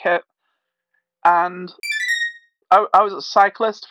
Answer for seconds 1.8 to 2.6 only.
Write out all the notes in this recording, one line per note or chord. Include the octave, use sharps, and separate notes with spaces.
D7
A6
B6
A#6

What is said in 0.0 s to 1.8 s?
hit, and